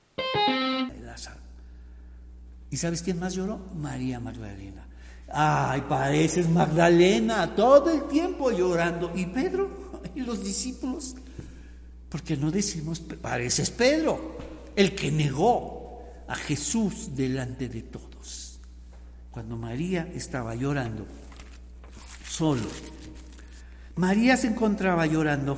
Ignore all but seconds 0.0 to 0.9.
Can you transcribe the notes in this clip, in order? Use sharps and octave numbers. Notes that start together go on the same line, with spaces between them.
C5
G#4
C4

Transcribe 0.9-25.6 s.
de Lázaro. ¿Y sabes quién más lloró? María Magdalena. Ay, pareces Magdalena, todo el tiempo llorando. ¿Y Pedro? ¿Y los discípulos? Porque no decimos, pareces Pedro, el que negó a Jesús delante de todos. Cuando María estaba llorando, solo. María se encontraba llorando